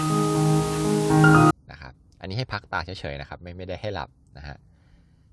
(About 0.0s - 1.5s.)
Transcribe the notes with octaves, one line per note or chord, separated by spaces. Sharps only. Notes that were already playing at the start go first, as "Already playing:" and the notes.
Already playing: D#3 D#6
G#3
D#3
D#3
G#3
D#3
F6
A#2 D#6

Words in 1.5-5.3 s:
นะครับ อันนี้ให้พักตาเฉยๆนะครับ ไม่ไม่ได้ให้หลับนะฮะ